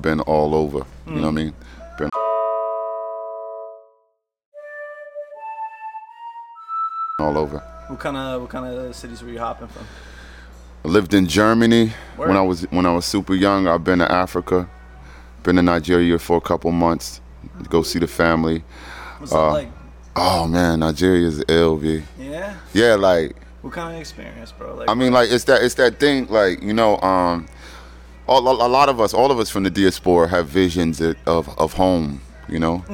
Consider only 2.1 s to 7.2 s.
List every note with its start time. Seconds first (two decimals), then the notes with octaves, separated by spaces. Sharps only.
2.13 A4 C#5 E5 B5 C#6 D#6
4.54 D5
5.14 D5
5.36 A5
6.08 A#5
6.57 E6